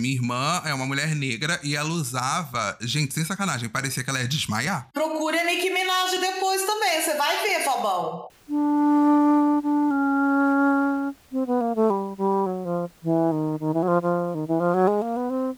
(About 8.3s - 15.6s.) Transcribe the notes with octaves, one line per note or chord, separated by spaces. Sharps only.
D4
D4
C#4
C4
B3
A#3
A3
G3
G3
F#3
F3
E3
D#3
D#3
E3
F#3
F3
F3
D#3
E3
F3
F#3
G#3
A#3
B3
C4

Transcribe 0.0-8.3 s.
Minha irmã é uma mulher negra e ela usava. Gente, sem sacanagem, parecia que ela ia desmaiar. Procure a Nicki Minaj depois também. Você vai ver, Fabão.